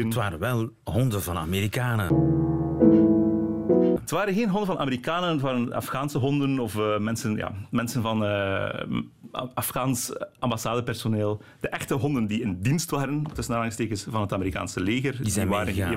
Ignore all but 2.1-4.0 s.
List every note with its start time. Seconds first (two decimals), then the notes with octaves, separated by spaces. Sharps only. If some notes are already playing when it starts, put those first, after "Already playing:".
Already playing: D#2 C#3 E3
2.80 G#2 E3 A3 E4 B4
3.69 F#3 B3 E4